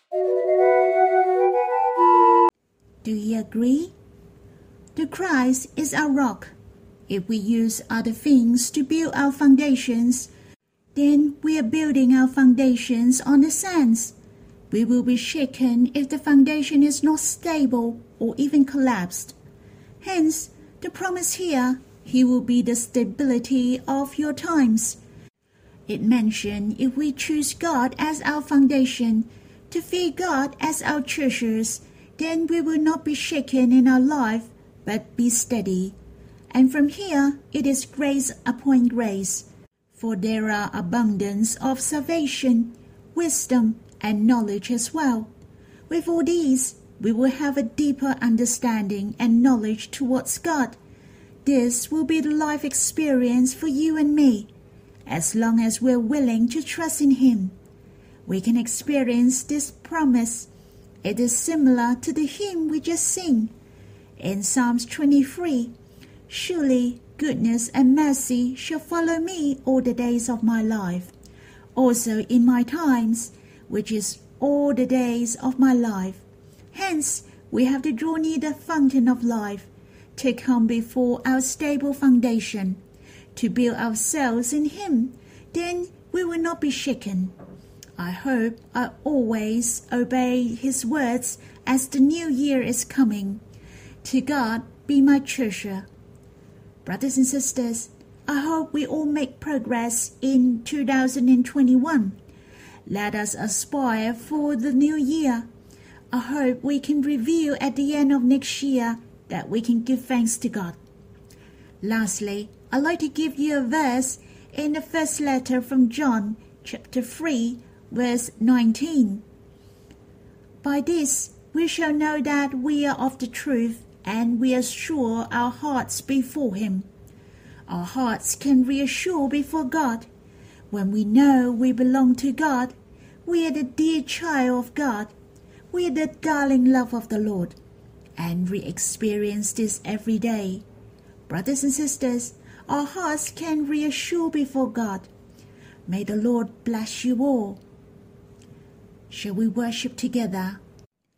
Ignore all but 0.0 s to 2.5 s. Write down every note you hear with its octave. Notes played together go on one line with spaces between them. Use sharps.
F#4 D#5 F5
D5
B4
D5 E5
F#4 D#5 F5
B4 E5 F#5
F#4
F#4
F#4 E5
F#4 F5
F#5
B4 G5
B4 F#5 G#5
B4
G5 A5
B4
F4 A5 B5
A#4
F4